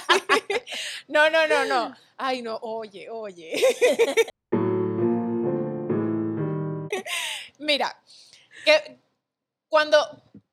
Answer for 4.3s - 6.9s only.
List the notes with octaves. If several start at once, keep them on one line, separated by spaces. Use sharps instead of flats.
A2 F#3 A3
A#2 F3 A#3
D3 F3 A3 C4
A2 E3 G#3
D#3 G3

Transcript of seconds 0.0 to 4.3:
No, no, no, no. Ay, no, oye, oye.